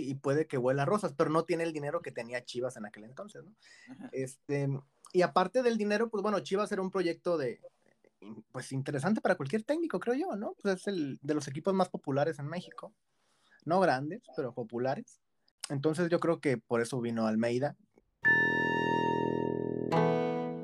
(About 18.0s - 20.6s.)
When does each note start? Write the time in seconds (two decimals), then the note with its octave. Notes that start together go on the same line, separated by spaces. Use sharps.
18.25 E1 A#5 A6
19.92 E3 A3 B3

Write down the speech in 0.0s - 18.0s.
Y, puede que huela rosas, pero no tiene el dinero que tenía Chivas en aquel entonces, ¿no? Este, y aparte del dinero, pues bueno, Chivas era un proyecto de, pues interesante para cualquier técnico, creo yo, ¿no? Pues es el de los equipos más populares en México. No grandes, pero populares. Entonces yo creo que por eso vino Almeida,